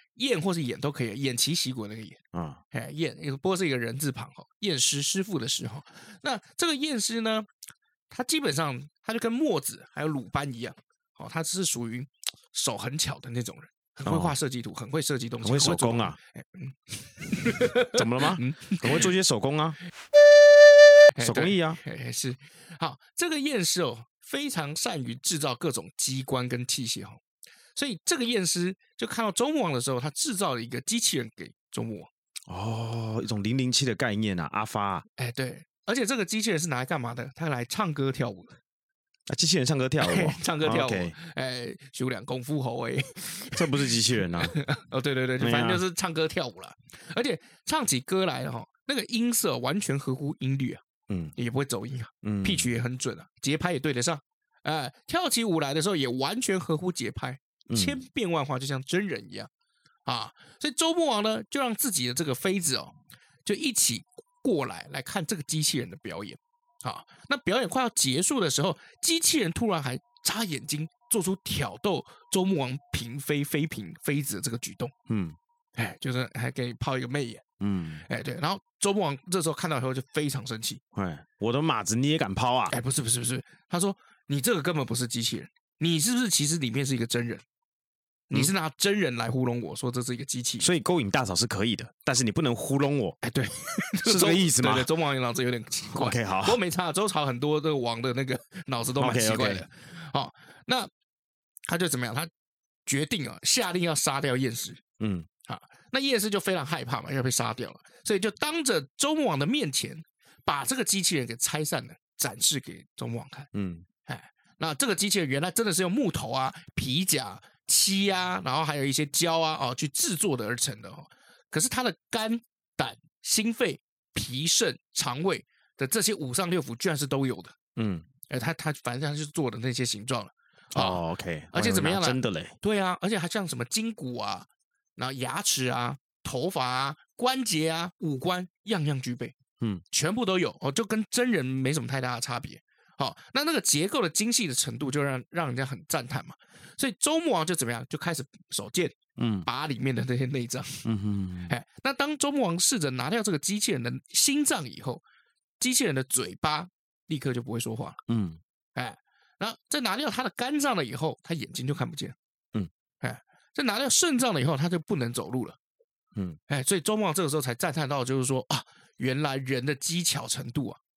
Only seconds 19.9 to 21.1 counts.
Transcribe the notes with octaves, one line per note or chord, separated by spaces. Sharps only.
D5